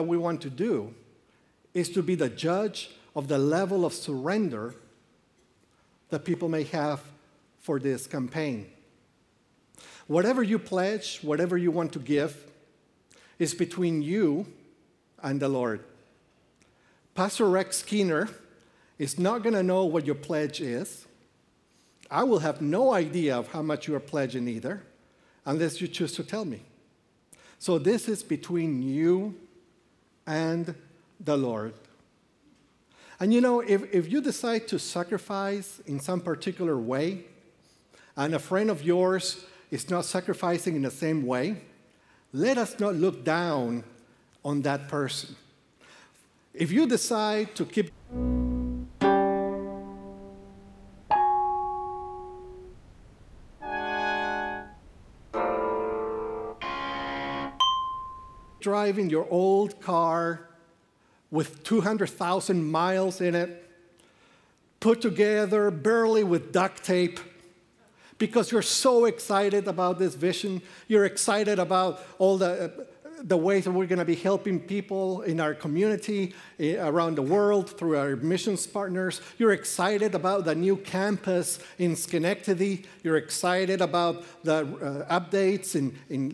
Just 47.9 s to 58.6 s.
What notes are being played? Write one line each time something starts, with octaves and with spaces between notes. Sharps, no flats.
B1 B3
G3 C#4 G4
F#4 G#5
G#3 D4 F#4 F#5 G#5
A2 F3 G3 A#3
C#4 F4
C6